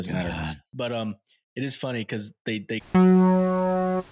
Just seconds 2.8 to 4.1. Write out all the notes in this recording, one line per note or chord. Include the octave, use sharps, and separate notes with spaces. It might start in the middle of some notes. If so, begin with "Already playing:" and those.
F#3